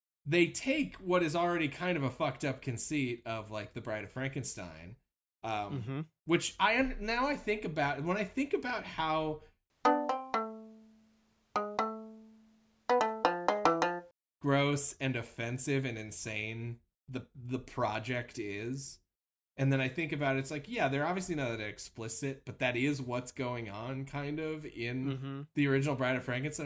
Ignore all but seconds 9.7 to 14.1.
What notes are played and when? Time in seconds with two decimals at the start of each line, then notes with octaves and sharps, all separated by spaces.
9.85 B3 D4
10.09 C4
10.34 A3
11.56 G#3
11.79 A3
12.89 B3
13.01 A3
13.25 F3
13.48 G#3
13.65 E3
13.82 F3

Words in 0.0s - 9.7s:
They take what is already kind of a fucked up conceit of like the Bride of Frankenstein, um, Mm-hmm. which I now I think about when I think about how